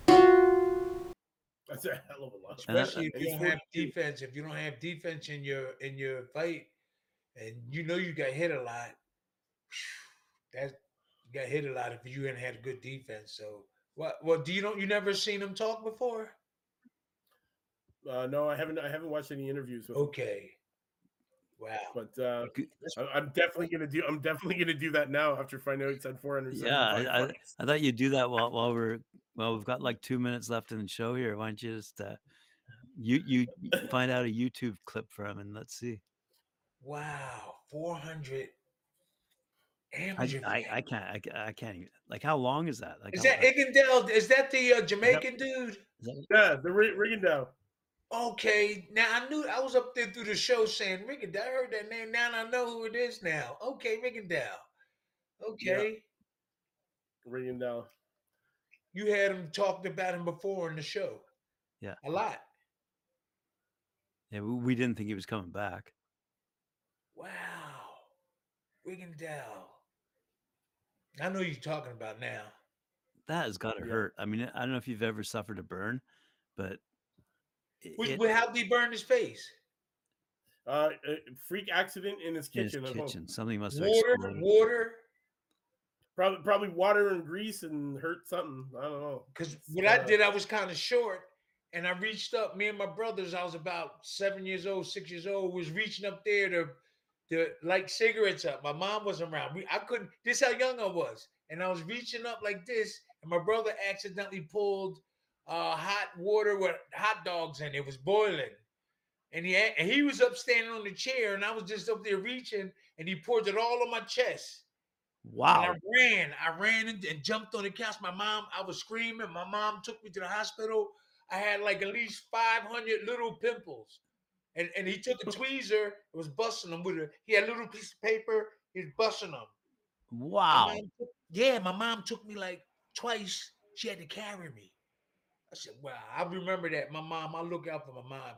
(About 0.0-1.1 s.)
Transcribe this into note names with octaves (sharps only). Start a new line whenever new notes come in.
F4 F#4